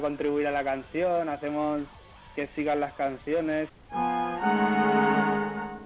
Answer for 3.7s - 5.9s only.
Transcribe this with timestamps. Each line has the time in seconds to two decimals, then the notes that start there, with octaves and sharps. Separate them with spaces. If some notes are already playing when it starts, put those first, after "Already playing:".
3.91 F3 B3 G#5
4.40 D#3 G#3 A3 C#4 F#5 A#5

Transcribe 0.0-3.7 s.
contribuir a la canción, hacemos que sigan las canciones,